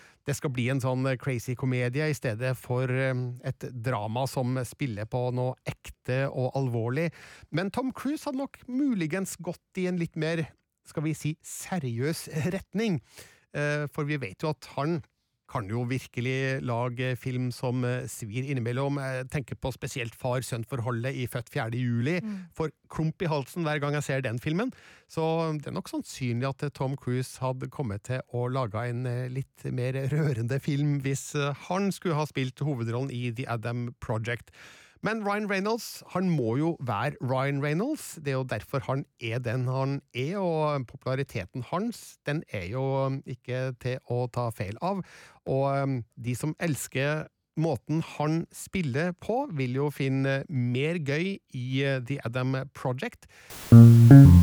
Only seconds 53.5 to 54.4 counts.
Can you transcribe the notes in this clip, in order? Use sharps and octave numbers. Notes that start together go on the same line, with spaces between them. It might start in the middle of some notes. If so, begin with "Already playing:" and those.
A#2
C#3
F2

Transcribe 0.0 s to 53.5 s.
det skal bli en sånn crazy komedie i stedet for eh, et drama som spiller på noe ekte og alvorlig. Men Tom Cruise hadde nok muligens gått i en litt mer, skal vi si, seriøs retning. Eh, For vi vet jo at han kan jo virkelig lage film som eh, svir innimellom. Jeg tenker på spesielt far-sønn-forholdet i Født 4. juli. Får klump i halsen hver gang jeg ser den filmen. Så det er nok sannsynlig at eh, Tom Cruise hadde kommet til å lage en eh, litt mer rørende film hvis eh, han skulle ha spilt hovedrollen i The Adam Project. Men Ryan Reynolds han må jo være Ryan Reynolds. Det er jo derfor han er den han er, og populariteten hans den er jo ikke til å ta feil av. Og um, de som elsker måten han spiller på, vil jo finne mer gøy i uh, The Adam Project.